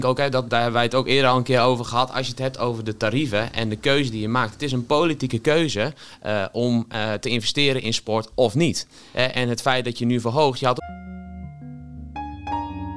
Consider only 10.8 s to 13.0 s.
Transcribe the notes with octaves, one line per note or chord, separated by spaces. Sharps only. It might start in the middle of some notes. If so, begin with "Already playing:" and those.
Already playing: D#2 F5
F#3
F#3
D#2
D3
B3
D2
D2
D4 G#5
F#2
G#5
D4 A#5
F#2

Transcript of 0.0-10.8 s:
ook, hè, dat, daar hebben wij het ook eerder al een keer over gehad. Als je het hebt over de tarieven en de keuze die je maakt. Het is een politieke keuze uh, om uh, te investeren in sport of niet. Uh, en het feit dat je nu verhoogt, je had